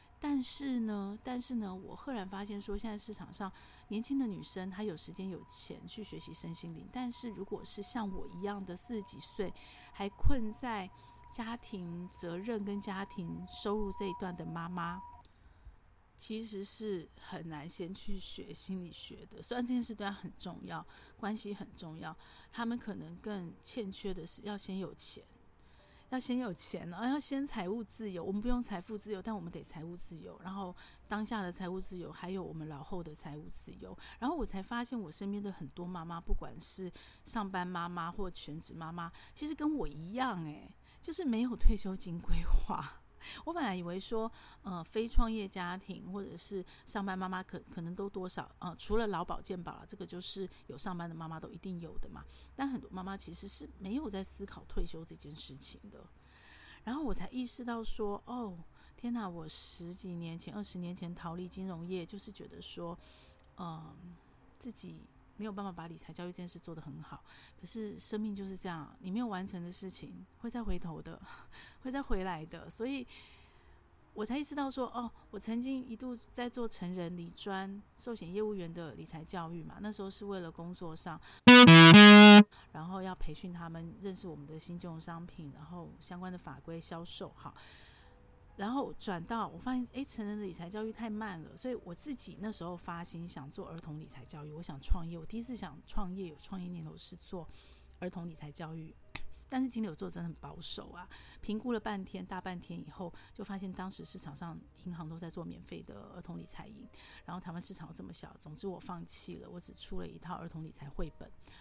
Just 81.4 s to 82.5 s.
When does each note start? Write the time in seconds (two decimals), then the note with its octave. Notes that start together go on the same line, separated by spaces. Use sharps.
81.48 B3
81.67 E3
81.94 G#3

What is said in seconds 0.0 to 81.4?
但是呢，但是呢，我赫然发现说，现在市场上年轻的女生她有时间有钱去学习身心灵，但是如果是像我一样的四十几岁，还困在家庭责任跟家庭收入这一段的妈妈，其实是很难先去学心理学的。虽然这件事对她很重要，关系很重要，他们可能更欠缺的是要先有钱。要先有钱，啊要先财务自由。我们不用财富自由，但我们得财务自由。然后当下的财务自由，还有我们老后的财务自由。然后我才发现，我身边的很多妈妈，不管是上班妈妈或全职妈妈，其实跟我一样，诶，就是没有退休金规划。我本来以为说，呃，非创业家庭或者是上班妈妈可可能都多少，呃，除了劳保健保了，这个就是有上班的妈妈都一定有的嘛。但很多妈妈其实是没有在思考退休这件事情的。然后我才意识到说，哦，天哪！我十几年前、二十年前逃离金融业，就是觉得说，嗯、自己。没有办法把理财教育这件事做得很好，可是生命就是这样，你没有完成的事情会再回头的，会再回来的，所以我才意识到说，哦，我曾经一度在做成人理专寿险业务员的理财教育嘛，那时候是为了工作上，